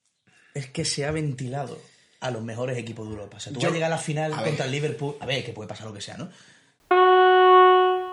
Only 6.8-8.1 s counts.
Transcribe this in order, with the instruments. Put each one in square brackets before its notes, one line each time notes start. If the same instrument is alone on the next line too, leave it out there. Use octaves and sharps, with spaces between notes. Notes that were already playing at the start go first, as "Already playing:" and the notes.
[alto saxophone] F#4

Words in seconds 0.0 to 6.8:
es que se ha ventilado a los mejores equipos de Europa. O sea, tú Yo- vas a llegar a la final a contra ver. el Liverpool, a ver, que puede pasar lo que sea, ¿no?